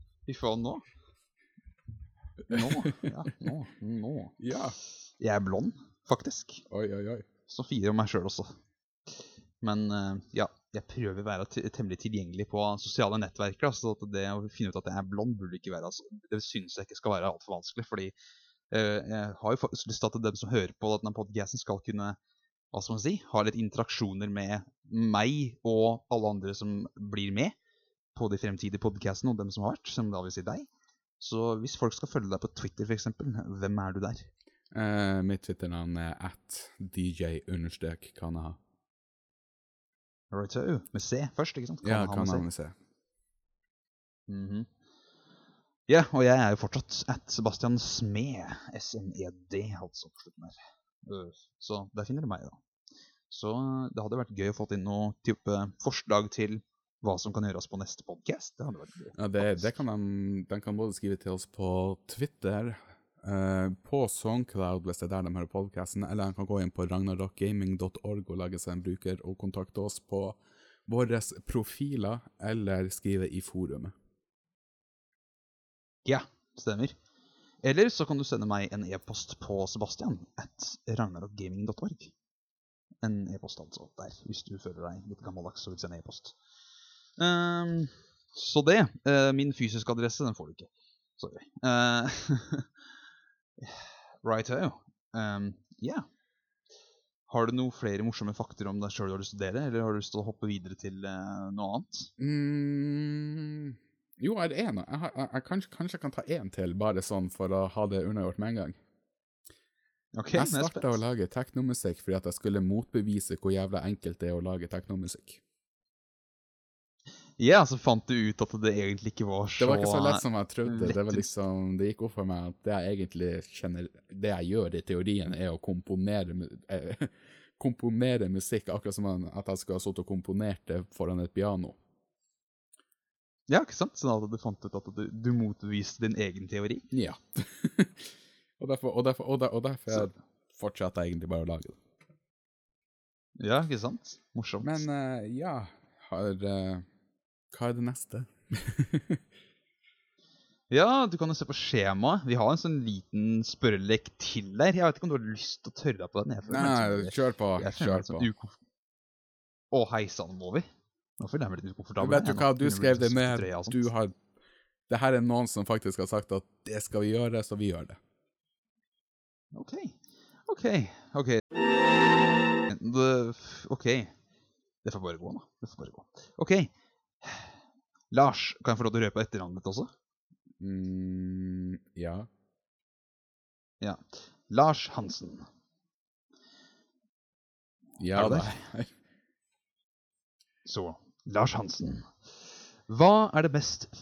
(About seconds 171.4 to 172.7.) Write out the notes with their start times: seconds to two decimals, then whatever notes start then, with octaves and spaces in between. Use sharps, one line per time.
171.55 E3 A#3 C4 G4 A5 A#5